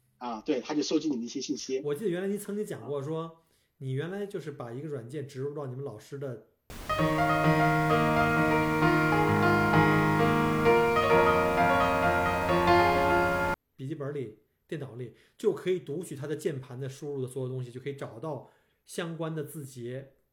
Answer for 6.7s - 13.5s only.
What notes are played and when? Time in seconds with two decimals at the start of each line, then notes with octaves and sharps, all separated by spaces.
6.89 D#5
6.98 D#3 C#5
7.18 F5
7.29 D#5
7.44 D#3
7.60 F5
7.90 A#3 D#5
8.16 F5
8.20 D#5
8.36 D#3
8.51 A#4
8.81 D#3 F4
9.12 G#4
9.27 G#2
9.42 F4
9.73 D#3 G#4
10.19 A#3
10.65 F4 A#4
10.96 D#5
11.03 C#5
11.10 F2 A#4
11.17 C#5
11.27 D#5
11.57 F2 F5
11.69 C#5
11.80 D#5
12.03 F2 F5
12.26 D#5
12.49 F3 C#5
12.67 F4
12.80 G#4
12.95 C#4
13.09 F4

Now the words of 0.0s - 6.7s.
啊，对，它就收集你的一些信息我记得原来您曾经讲过说，你原来就是把一个软件植入到你们老师的